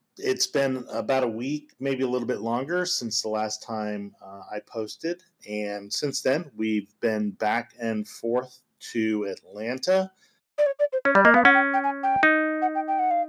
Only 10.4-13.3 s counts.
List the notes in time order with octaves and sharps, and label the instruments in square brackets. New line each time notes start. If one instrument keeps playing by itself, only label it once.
[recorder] D5
C#5
D5
C5
[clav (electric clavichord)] C#4 [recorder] C#5
[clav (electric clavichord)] G3 [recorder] D5
[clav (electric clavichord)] A#3 [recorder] D#5
[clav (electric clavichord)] B3 [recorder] F5
[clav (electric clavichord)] C#4 [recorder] F#5
[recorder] G5
G5
G#5
G5
[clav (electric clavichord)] D#4
[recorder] F#5
G5
G5
F#5
F5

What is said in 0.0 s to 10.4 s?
it's been about a week, maybe a little bit longer, since the last time uh, I posted. And since then, we've been back and forth to Atlanta